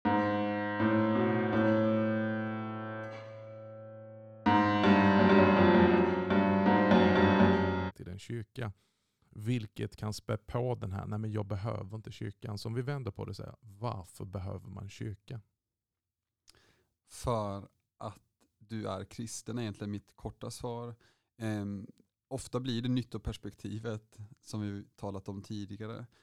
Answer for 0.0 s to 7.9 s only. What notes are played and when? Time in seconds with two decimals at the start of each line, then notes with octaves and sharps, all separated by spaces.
0.05 G#2
0.80 A2
1.15 B2
1.53 A2
4.46 G#2
4.84 G2
5.19 F#2
5.29 G2
5.38 F#2
5.57 F2
5.75 F#2
5.93 F#2
6.30 G2
6.66 G#2
6.91 F#2
7.16 G2
7.40 F#2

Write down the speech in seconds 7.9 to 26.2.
till en kyrka. Vilket kan spä på den här, nej men jag behöver inte kyrkan. Som vi vänder på det och säger, varför behöver man kyrka? För att du är kristen är egentligen mitt korta svar. Eh, ofta blir det nyttoperspektivet som vi talat om tidigare.